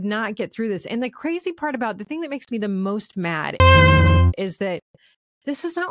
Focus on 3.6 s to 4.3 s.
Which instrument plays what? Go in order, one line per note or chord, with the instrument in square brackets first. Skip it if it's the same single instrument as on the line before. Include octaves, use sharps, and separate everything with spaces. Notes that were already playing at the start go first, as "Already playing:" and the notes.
Already playing: [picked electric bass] F2 [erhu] C5
[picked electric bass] D#3
F2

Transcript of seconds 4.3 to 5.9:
is that this is not